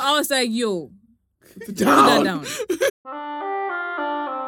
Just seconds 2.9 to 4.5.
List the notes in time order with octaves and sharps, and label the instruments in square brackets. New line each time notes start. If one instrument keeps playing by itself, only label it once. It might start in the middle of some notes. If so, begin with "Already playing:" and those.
[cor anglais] C4
D4
G4
F4
D4
C4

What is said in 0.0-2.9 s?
I was like, yo, Put put that down.